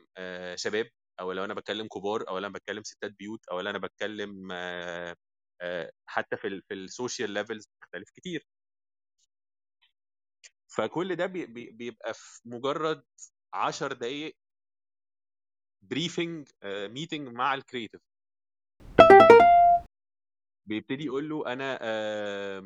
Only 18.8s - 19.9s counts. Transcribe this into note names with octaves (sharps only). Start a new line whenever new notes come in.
E5
G4
E5
A#4
F5